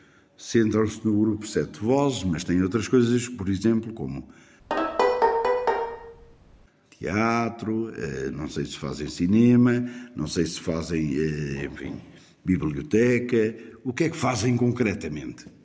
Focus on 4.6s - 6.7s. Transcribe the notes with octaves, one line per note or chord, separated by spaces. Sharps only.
D#4
E4
B4
A#4
B4
A#4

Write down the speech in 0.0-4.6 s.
centram-se no grupo Sete Vozes, mas têm outras coisas, por exemplo, como